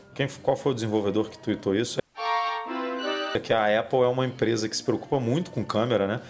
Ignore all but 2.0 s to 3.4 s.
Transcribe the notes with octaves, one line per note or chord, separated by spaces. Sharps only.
A4 F5 G5 A#5 C#6 D6
C4 E4 F4 B4
D#4 G4 D5 E6 F#6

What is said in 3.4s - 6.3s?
É que a Apple é uma empresa que se preocupa muito com câmera, né?